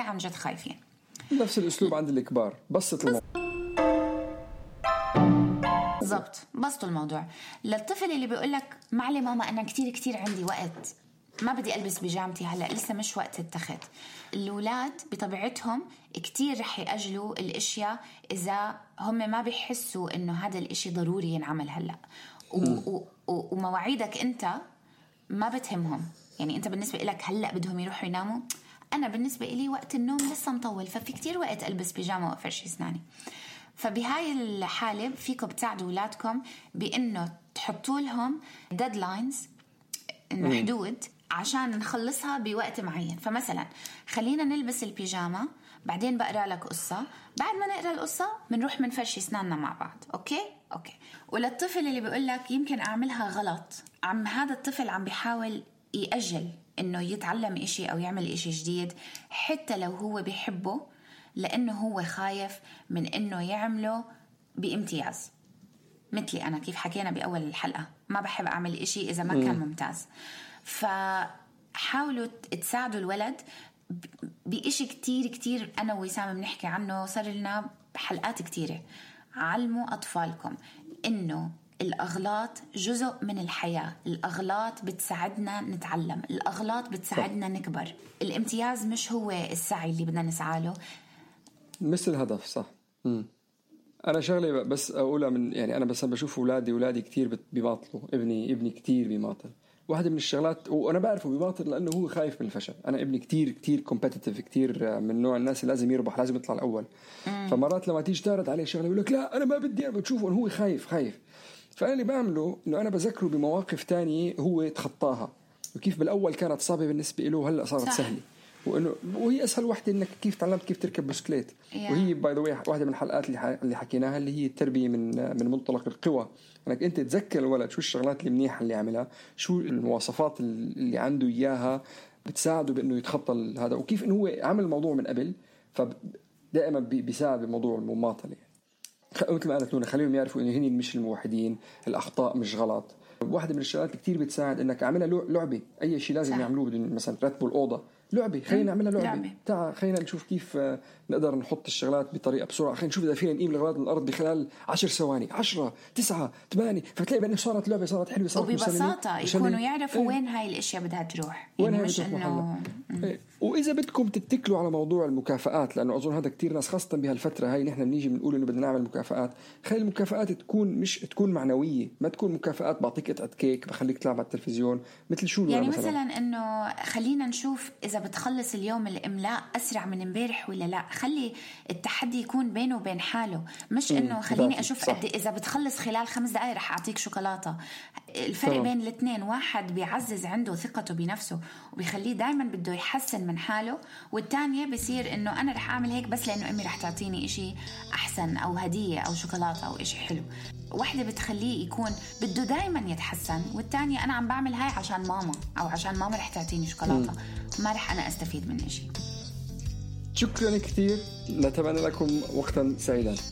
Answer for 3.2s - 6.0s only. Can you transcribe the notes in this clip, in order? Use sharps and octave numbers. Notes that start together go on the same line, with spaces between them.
F4 E7
D#4 C5 C#5 E5 A5
E5 G5 C6 D#6 E6 A6
B2 D3 F3 F#3 A3 D4
C#5 F5 A5 B5 C6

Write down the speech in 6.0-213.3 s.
بالضبط. بسطوا الموضوع. للطفل اللي بيقول لك معلي ماما أنا كتير كتير عندي وقت. ما بدي ألبس بيجامتي هلأ لسه مش وقت التخت الأولاد بطبيعتهم كتير رح يأجلوا الأشياء إذا هم ما بيحسوا إنه هذا الأشي ضروري ينعمل هلأ. ومواعيدك أنت ما بتهمهم. يعني أنت بالنسبة لك هلأ بدهم يروحوا يناموا. أنا بالنسبة لي وقت النوم لسه مطول ففي كتير وقت ألبس بيجامة وافرش أسناني. فبهاي الحالة فيكم بتساعدوا أولادكم بأنه تحطوا لهم ديدلاينز إنه حدود عشان نخلصها بوقت معين. فمثلا خلينا نلبس البيجامة بعدين بقرأ لك قصة. بعد ما نقرأ القصة بنروح منفرش أسناننا مع بعض. Okay؟ Okay. وللطفل اللي بيقول لك يمكن أعملها غلط عم هذا الطفل عم بيحاول يأجل إنه يتعلم إشي أو يعمل إشي جديد حتى لو هو بيحبه لأنه هو خايف من أنه يعمله بامتياز. مثلي أنا كيف حكينا بأول الحلقة. ما بحب أعمل إشي إذا ما كان ممتاز. فحاولوا تساعدوا الولد بإشي كتير كتير أنا ووسام بنحكي عنه. صار لنا حلقات كتيرة. علموا أطفالكم إنه الأغلاط جزء من الحياة. الأغلاط بتساعدنا نتعلم. الأغلاط بتساعدنا نكبر. الامتياز مش هو السعي اللي بدنا نسعى له. مثل الهدف صح. مم. أنا شغله بس أقولها من يعني أنا بس بشوف اولادي اولادي كثير بيماطلوا ابني ابني كثير بيماطل واحدة من الشغلات وأنا بعرفه بيماطل لأنه هو خايف من الفشل. أنا ابني كثير كثير competitive كثير من نوع الناس اللي لازم يربح لازم يطلع الأول. مم. فمرات لما تيجي تعرض عليه شغلة يقول لك لا أنا ما بدي بتشوفه هو خايف خايف. فأنا اللي بعمله إنه أنا بذكره بمواقف تانية هو تخطاها. وكيف بالأول كانت صعبة بالنسبة له هلأ صارت صح. سهلة. وإنه وهي أسهل وحده إنك كيف تعلمت كيف تركب بسكليت. Yeah. وهي by the way واحدة من الحلقات اللي اللي حكيناها اللي هي التربية من من منطلق القوى. إنك أنت تذكر الولد شو الشغلات المنيحه اللي عملها شو المواصفات اللي عنده إياها بتساعده بإنه يتخطى هذا وكيف إنه هو عمل الموضوع من قبل فدائما بيساعد بموضوع المماطلة. يعني مثل ما قالت نونا خليهم يعرفوا إنه هني مش الموحدين الأخطاء مش غلط. واحدة من الشغلات كثير بتساعد إنك عاملها لعبة. أي شيء لازم. يعملوه مثلا ترتبوا الاوضه لعبة خلينا نعملها لعبة, لعبة. تعال خلينا نشوف كيف آه، نقدر نحط الشغلات بطريقة بسرعة خلينا نشوف إذا فينا نقيم الاغراض من الأرض بخلال 10 ثواني 10 9 8 فتلاقي بأنه صارت لعبة صارت حلوة صارت وببساطة مسلية. يكونوا. يعرفوا إيه. وين هاي الأشياء بدها تروح وين يعني هي مش بتروح انه إيه. وإذا بدكم تتكلوا على موضوع المكافآت لأنه أظن هذا كتير ناس خاصة بهالفترة هاي نحن بنيجي بنقول إنه بدنا نعمل مكافآت خلي المكافآت تكون مش تكون معنوية ما تكون مكافآت بعطيك قطعة كيك بخليك تلعب على التلفزيون مثل شو يعني مثلا, مثلا إنه خلينا نشوف إذا بتخلص اليوم الإملاء أسرع من امبارح ولا لا خلي التحدي يكون بينه وبين حاله مش إنه خليني. أشوف صح. قد إيه إذا بتخلص خلال خمس دقائق رح أعطيك شوكولاتة الفرق تمام. بين الاثنين واحد بيعزز عنده ثقته بنفسه وبيخليه دائما بده يحسن من حاله والثانية بصير إنه أنا رح أعمل هيك بس لأنه أمي رح تعطيني إشي أحسن أو هدية أو شوكولاتة أو إشي حلو وحدة بتخليه يكون بده دائما يتحسن والثانيه أنا عم بعمل هاي عشان ماما أو عشان ماما رح تعطيني شوكولاتة. ما رح أنا أستفيد من إشي. شكرا كثير. نتمنى لكم وقتا سعيدا.